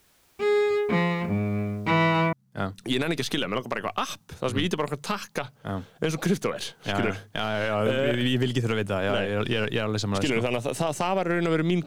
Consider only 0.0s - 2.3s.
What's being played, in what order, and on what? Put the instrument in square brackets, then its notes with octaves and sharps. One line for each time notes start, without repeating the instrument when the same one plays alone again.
[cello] G#4
F3
G#2
E3